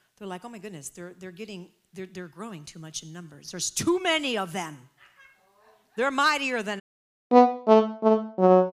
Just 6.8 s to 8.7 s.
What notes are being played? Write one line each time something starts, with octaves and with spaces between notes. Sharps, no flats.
B3
A3
A3
F#3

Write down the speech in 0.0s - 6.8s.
They're like, oh my goodness, they're, they're getting, they're, they're growing too much in numbers. There's too many of them. They're mightier than